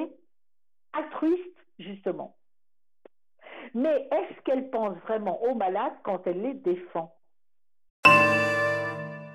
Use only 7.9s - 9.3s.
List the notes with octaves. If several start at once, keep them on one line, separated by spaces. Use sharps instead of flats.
A2 D#3 D5 C6 E7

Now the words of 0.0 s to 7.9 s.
est altruiste, justement. Mais est-ce qu'elle pense vraiment aux malades quand elle les défend?